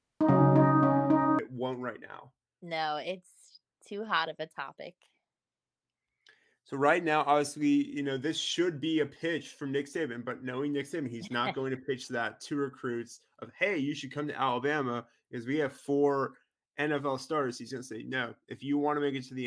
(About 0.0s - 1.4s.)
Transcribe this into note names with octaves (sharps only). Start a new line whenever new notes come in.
D#4
C#3 F#3 C#4
D#4
C#4
D#4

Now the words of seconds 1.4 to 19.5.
it won't right now. No, it's too hot of a topic. So right now, obviously, you know this should be a pitch from Nick Saban, but knowing Nick Saban, he's not going to pitch that to recruits of, "Hey, you should come to Alabama because we have four NFL stars." He's going to say, "No, if you want to make it to the